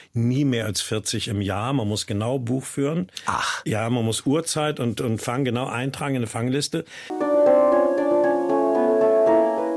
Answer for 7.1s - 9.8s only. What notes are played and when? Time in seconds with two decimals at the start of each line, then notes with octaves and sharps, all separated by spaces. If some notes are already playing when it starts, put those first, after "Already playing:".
Already playing: A#3 D#4 F#4 F#5
7.20 D4 D5
7.33 F3
7.46 C4 C5
7.72 C#4 F4 C#5
7.97 D4 D5
8.11 F3
8.24 C#4 C#5
8.49 A3 C#4 C#5
8.75 B3 B4
8.88 A3
9.01 A3 A4
9.26 A#3 E4 A#4
9.58 B4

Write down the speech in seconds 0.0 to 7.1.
nie mehr als 40 im Jahr, man muss genau Buch führen. Ach. Ja, man muss Uhrzeit und, und Fang genau eintragen in eine Fangliste.